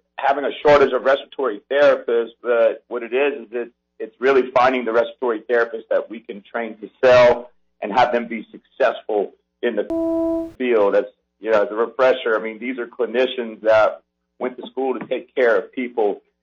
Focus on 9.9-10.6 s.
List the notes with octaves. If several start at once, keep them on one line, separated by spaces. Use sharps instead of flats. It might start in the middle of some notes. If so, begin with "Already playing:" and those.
Already playing: E4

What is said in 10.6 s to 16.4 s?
field. That's you know, as a refresher, I mean, these are clinicians that went to school to take care of people.